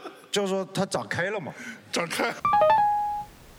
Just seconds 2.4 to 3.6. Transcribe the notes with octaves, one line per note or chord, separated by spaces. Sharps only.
D6
G#5
D#5
A5
G#5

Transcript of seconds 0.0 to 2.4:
就是说他长开了嘛，长开。